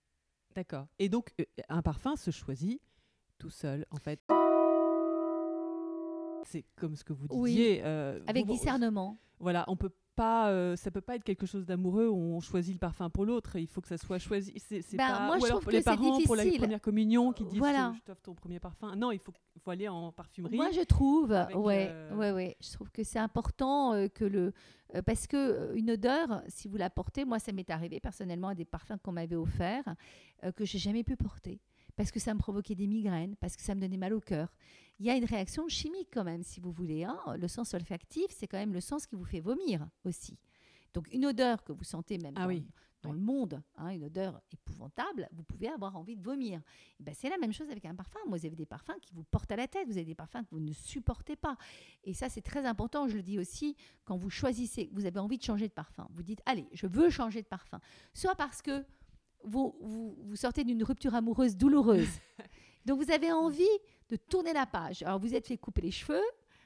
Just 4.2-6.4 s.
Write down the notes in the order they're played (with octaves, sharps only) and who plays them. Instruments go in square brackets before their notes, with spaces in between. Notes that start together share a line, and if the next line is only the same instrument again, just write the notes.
[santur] E4 F#4 D#5 B5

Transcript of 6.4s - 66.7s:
C'est comme ce que vous Oui. disiez. euh, Avec discernement. Voilà, on peut pas, euh, ça peut pas être quelque chose d'amoureux où on choisit le parfum pour l'autre. Il faut que ça soit choisi. C'est, c'est Ben, pas... moi, ou je alors trouve que les c'est parents pour la première communion qui disent Voilà. je t'offre ton premier parfum. Non, il faut, faut aller en parfumerie. Moi, je trouve, ouais, euh, ouais, ouais, je trouve que c'est important euh, que le, parce que une odeur, si vous la portez, moi, ça m'est arrivé personnellement à des parfums qu'on m'avait offerts que j'ai jamais pu porter parce que ça me provoquait des migraines, parce que ça me donnait mal au cœur. Il y a une réaction chimique quand même, si vous voulez. hein. Le sens olfactif, c'est quand même le sens qui vous fait vomir aussi. Donc une odeur que vous sentez même Ah dans, oui. dans Oui. le monde, hein, une odeur épouvantable, vous pouvez avoir envie de vomir. Eh ben, c'est la même chose avec un parfum. Moi, vous avez des parfums qui vous portent à la tête, vous avez des parfums que vous ne supportez pas. Et ça, c'est très important. Je le dis aussi quand vous choisissez, vous avez envie de changer de parfum. Vous dites, allez, je veux changer de parfum. Soit parce que vous, vous, vous sortez d'une rupture amoureuse douloureuse. Donc, vous avez envie de tourner la page. Alors, vous êtes fait couper les cheveux.